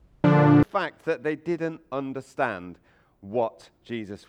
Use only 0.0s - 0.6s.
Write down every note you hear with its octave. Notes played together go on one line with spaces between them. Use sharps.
A#2 D3 F3 D4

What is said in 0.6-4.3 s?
fact that they didn't understand what Jesus